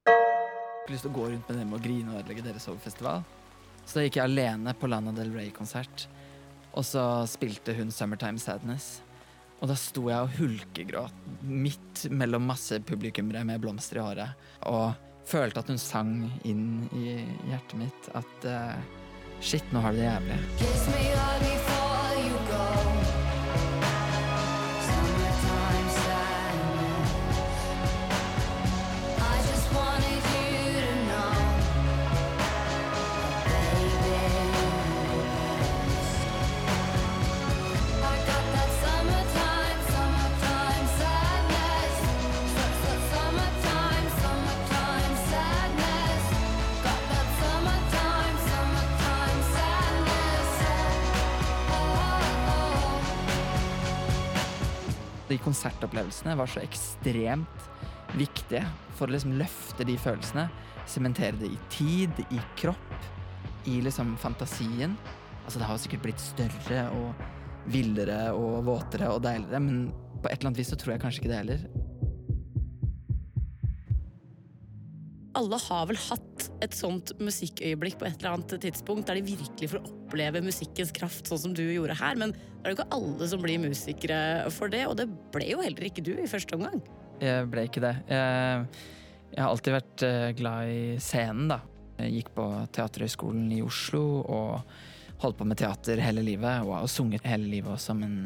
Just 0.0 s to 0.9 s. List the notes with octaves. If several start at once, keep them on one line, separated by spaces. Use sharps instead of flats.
A#4 D5 F5 A#5 C#6